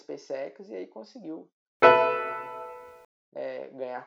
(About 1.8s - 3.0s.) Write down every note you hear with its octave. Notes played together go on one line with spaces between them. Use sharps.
A4 B4 E5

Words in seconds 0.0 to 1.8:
SpaceX e aí conseguiu